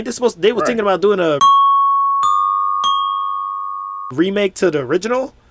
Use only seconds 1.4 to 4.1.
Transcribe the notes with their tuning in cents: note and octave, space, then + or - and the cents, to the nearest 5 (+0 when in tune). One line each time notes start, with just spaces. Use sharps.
C#6 +0
D6 +45
C#6 +0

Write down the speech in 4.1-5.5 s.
remake to the original.